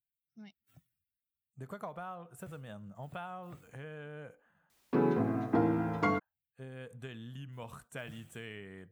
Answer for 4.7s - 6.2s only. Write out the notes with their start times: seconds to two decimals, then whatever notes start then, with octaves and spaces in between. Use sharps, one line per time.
4.93 C#3 E3 F#3 A3 B3
5.16 A1 A2 C3
5.53 D#2 A2 E3 C4 A#4 F5
6.02 G1 A3 F5 C#6 F6 C7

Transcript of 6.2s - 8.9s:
euh, de l'immortalité.